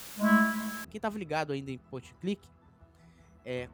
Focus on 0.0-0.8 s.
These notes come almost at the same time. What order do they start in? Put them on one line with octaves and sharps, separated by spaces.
G#3 A3 E4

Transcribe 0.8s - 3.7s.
quem tava ligado ainda em point click, é,